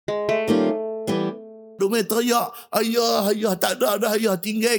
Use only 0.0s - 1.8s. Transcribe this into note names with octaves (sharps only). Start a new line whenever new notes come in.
G#3
A3
D#3 G3 A#3 C#4 F4
E3 G3 B3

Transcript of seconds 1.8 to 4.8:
duk teriak, ayah ayah tak ada dah ayah tinggal